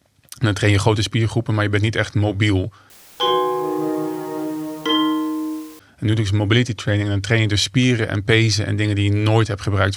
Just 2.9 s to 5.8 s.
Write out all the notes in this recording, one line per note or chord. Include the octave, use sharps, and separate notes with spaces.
D#3 F#4 B4 G#5 C6
D#4 A#4 C6 B6